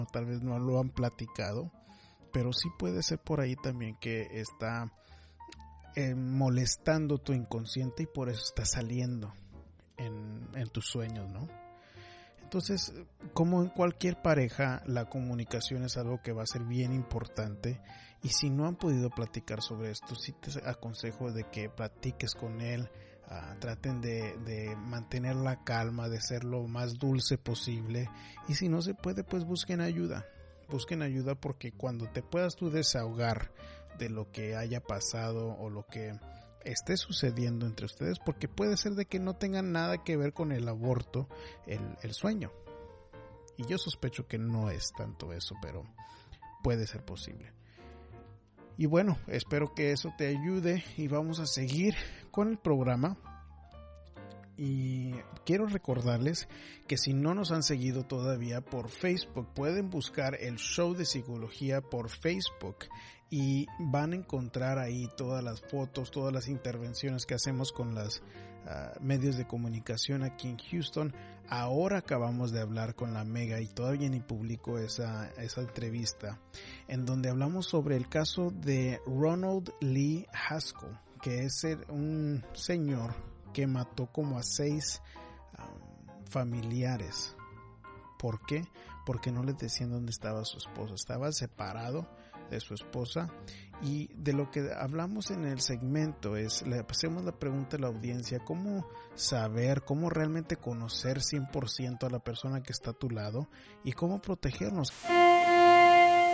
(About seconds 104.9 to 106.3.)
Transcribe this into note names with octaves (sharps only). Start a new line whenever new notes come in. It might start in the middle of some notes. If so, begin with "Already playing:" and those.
F4
F4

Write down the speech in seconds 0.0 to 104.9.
tal vez no lo han platicado, pero sí puede ser por ahí también que está eh, molestando tu inconsciente y por eso está saliendo en, tus sueños, ¿no? Entonces, como en cualquier pareja, la comunicación es algo que va a ser bien importante y si no han podido platicar sobre esto, sí te aconsejo de que platiques con él, ah, traten de, de, mantener la calma, de ser lo más dulce posible y si no se puede, pues busquen ayuda. Busquen ayuda porque cuando te puedas tú desahogar de lo que haya pasado o lo que esté sucediendo entre ustedes porque puede ser de que no tengan nada que ver con el aborto, el, el sueño. Y yo sospecho que no es tanto eso, pero puede ser posible. Y bueno, espero que eso te ayude y vamos a seguir con el programa. Y quiero recordarles que si no nos han seguido todavía por Facebook, pueden buscar el show de psicología por Facebook y van a encontrar ahí todas las fotos, todas las intervenciones que hacemos con los ah, medios de comunicación aquí en Houston. Ahora acabamos de hablar con la Mega y todavía ni publico esa, esa entrevista en donde hablamos sobre el caso de Ronald Lee Haskell, que es un señor que mató como a seis familiares. ¿Por qué? Porque no les decían dónde estaba su esposa. Estaba separado de su esposa. Y de lo que hablamos en el segmento es, le hacemos la pregunta a la audiencia, ¿cómo saber, cómo realmente conocer 100% a la persona que está a tu lado y cómo protegernos?